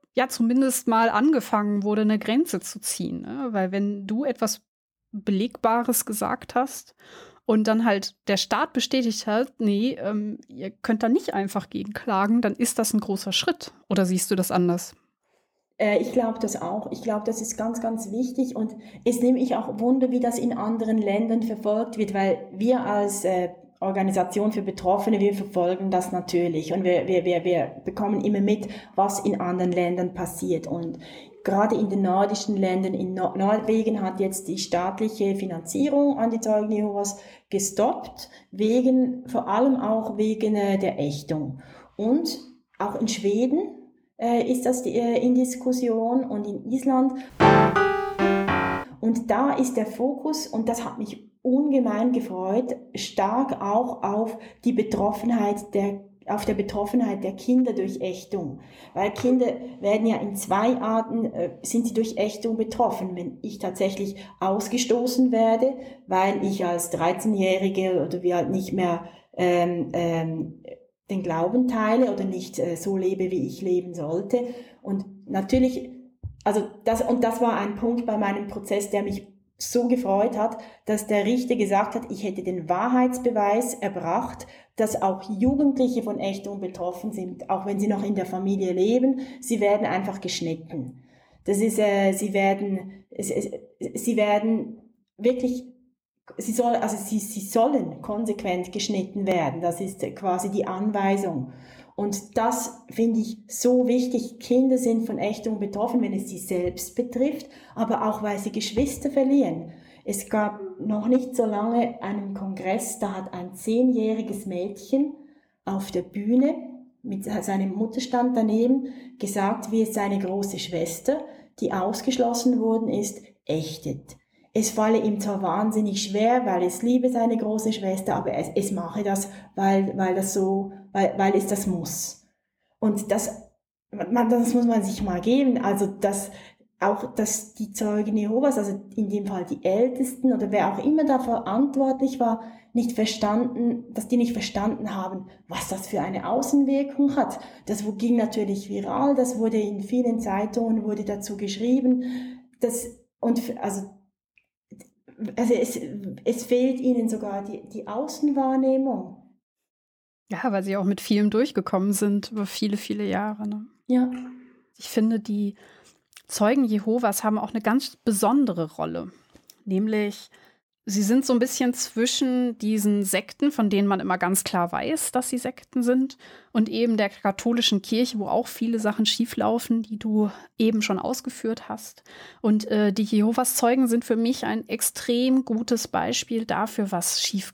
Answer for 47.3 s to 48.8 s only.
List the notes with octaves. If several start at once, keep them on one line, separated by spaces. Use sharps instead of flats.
D2 A2 F3 G3 A4 G5
G4 G#4 D#6 F#6
G3 F4
G#1 F#2